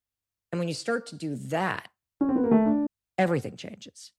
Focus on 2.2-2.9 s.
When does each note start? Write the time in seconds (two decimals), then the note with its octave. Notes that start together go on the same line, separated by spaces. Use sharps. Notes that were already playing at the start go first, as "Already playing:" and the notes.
2.21 C#4
2.29 C4
2.36 B3
2.44 A#3
2.51 A3
2.66 D4